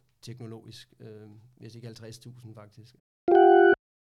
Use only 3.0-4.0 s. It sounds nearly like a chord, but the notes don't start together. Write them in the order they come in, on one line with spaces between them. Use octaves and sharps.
F4 G4 F#5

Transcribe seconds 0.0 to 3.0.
teknologisk, øh, hvis ikke 50.000 faktisk.